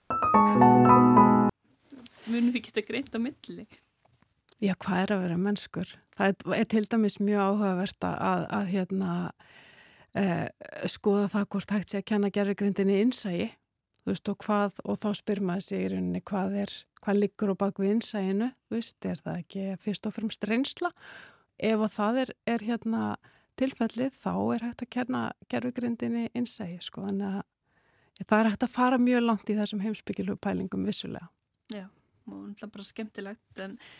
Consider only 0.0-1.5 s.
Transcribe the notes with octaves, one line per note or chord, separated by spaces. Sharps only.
E6
D#6
G#3 A5 C#6
B2
F#5 A5
B2
E6
B5 D#6
B3
G#3 B5 D#6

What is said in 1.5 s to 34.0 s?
Munum við geta greint á milli? Já, hvað er að vera mennskur? Það er, til dæmis mjög áhugavert að, að, að hérna, eh, skoða það hvort hægt sé að kenna gerðurgræntinni innsægi þú veist, og hvað, og þá spyr maður sig í rauninni hvað er, hvað liggur á bakvið innsæginu, þú veist, er það ekki fyrst og fremst reynsla ef að það er, er hérna tilfellið, þá er hægt að kerna gerfugrindinni innsægi, sko, þannig að það er hægt að fara mjög langt í þessum heimsbyggilu pælingum vissulega. Já, og náttúrulega bara skemmtilegt, en